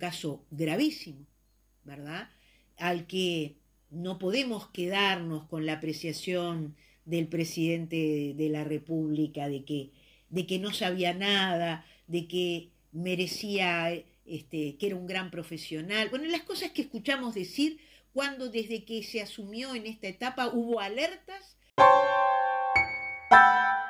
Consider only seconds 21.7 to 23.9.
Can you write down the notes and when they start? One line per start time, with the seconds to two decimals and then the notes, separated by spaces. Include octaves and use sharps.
21.78 C5 C#5 G5 A5 C6 C#6
22.76 C#7
23.31 F#5 G5 B5 E6 G6 A6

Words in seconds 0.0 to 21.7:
caso gravísimo, ¿verdad? Al que no podemos quedarnos con la apreciación del presidente de la República de que, de que no sabía nada, de que merecía, este, que era un gran profesional. Bueno, las cosas que escuchamos decir cuando desde que se asumió en esta etapa hubo alertas